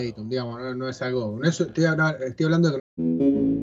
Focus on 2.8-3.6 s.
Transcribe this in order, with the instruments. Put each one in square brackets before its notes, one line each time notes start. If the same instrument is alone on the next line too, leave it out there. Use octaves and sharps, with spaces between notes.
[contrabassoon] E2
C#3
A1